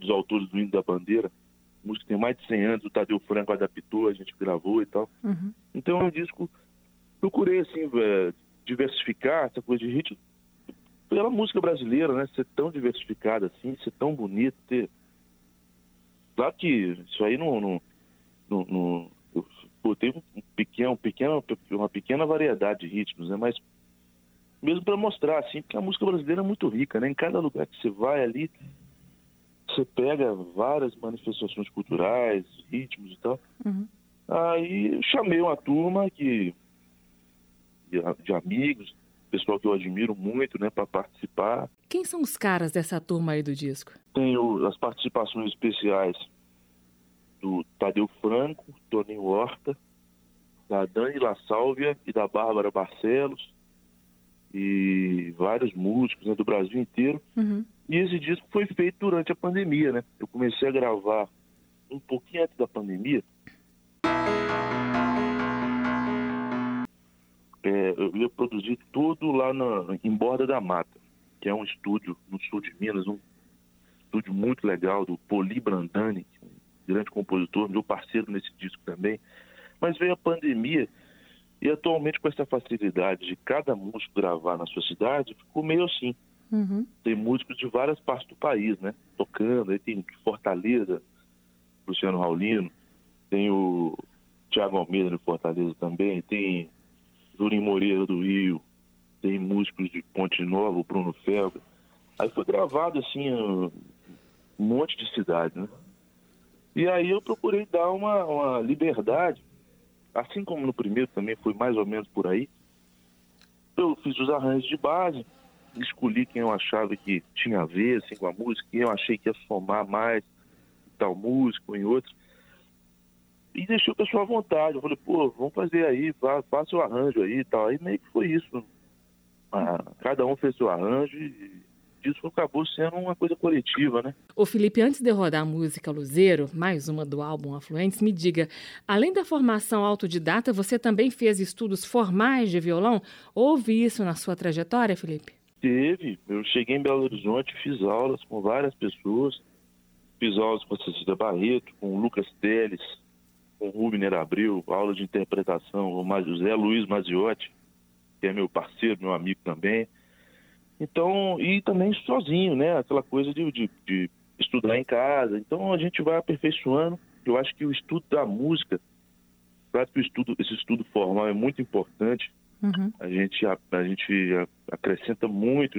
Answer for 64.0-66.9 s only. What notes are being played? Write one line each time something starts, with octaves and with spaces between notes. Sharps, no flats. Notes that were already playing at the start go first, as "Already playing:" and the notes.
B1 E4
G#3
B1
B2
B1 F4
G#3
B1
B2
B1
G#3
B1
B2